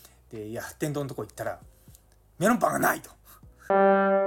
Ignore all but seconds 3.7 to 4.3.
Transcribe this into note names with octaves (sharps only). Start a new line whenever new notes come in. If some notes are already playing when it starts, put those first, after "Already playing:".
Already playing: G3